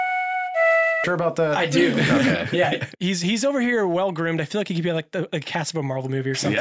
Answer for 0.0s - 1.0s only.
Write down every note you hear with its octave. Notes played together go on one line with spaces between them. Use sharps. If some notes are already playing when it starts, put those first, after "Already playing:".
Already playing: F#5
E5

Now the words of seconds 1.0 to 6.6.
sure about that? I do. Okay. yeah, he's he's over here well groomed. I feel like he could be like the, the cast of a Marvel movie or something.